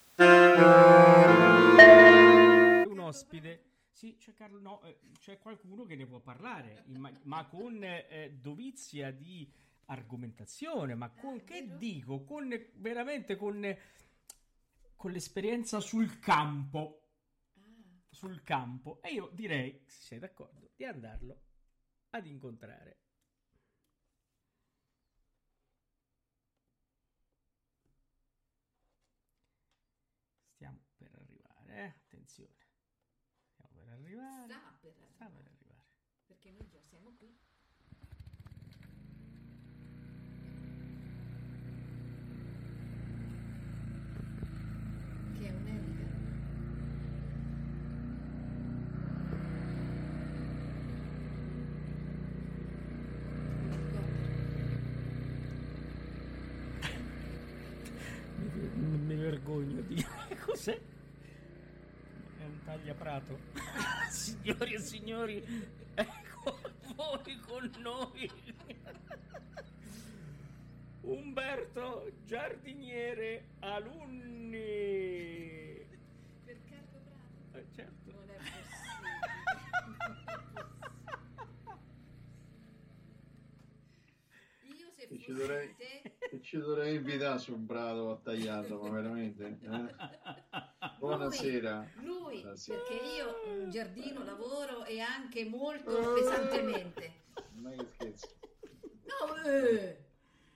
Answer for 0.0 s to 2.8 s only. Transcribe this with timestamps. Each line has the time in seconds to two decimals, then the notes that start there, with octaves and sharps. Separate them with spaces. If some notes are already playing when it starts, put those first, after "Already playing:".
0.20 F3 E4 F4
0.56 E3 F3
1.28 A2 A#3 F4
1.78 E5 A#6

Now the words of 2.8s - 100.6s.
un Carlo ospite. Prato. Sì, c'è Carlo, no, eh, c'è qualcuno che ne può parlare, imma- ma con eh, dovizia di argomentazione, ma con Ah, che vero? dico, con veramente con, con l'esperienza sul campo, Ah, sul campo. E io direi, se sei d'accordo, di andarlo ad incontrare. Stiamo per arrivare, eh? Attenzione. Stiamo per arrivare. sta per Sta per arrivare, arrivare. perché noi già siamo qui. Che è un'elica? Mi, mi vergogno di dire cos'è. È un tagliaprato. Signori e signori, ecco voi con noi. Umberto Giardiniere Alunni. Ci dovrei, ci dovrei invitare su un prato a tagliarlo, ma veramente. eh? Buonasera. Lui, lui, Buonasera. perché io in giardino lavoro e anche molto Eh. pesantemente. Non è che scherzi. No, eh.